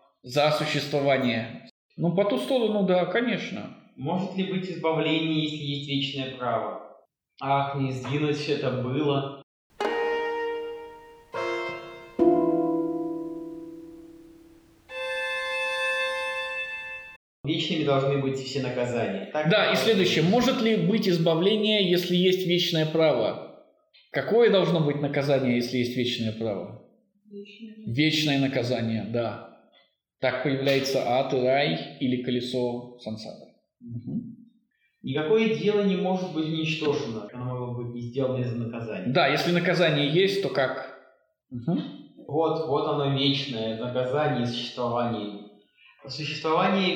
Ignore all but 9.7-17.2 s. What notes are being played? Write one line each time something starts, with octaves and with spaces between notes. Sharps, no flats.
D#4 G#4 A#4
F4 A#4 C5 C#5 E5
D4 E4 F4 B4
C5 A5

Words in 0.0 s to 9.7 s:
за существование? Ну, по ту сторону, да, конечно. Может ли быть избавление, если есть вечное право? Ах, не сдвинуть это было.